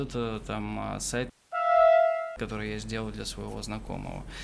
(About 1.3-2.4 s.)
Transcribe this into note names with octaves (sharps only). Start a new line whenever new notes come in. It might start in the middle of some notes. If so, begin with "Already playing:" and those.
E5 F5